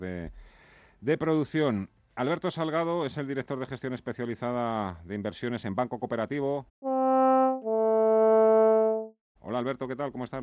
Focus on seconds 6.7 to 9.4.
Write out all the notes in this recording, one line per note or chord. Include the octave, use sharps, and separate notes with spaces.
C4
A3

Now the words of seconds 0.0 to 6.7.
de, de producción. Alberto Salgado es el director de gestión especializada de inversiones en Banco Cooperativo.